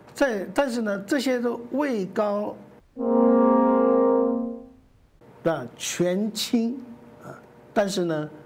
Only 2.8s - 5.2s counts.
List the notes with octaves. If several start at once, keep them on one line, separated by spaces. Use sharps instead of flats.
G#3 A#3 C4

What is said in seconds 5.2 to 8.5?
的权轻啊，但是呢，